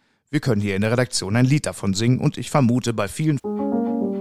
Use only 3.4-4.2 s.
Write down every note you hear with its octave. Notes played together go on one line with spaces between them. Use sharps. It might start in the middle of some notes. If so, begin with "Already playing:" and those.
G#3
C#4
A#3
C#4
G3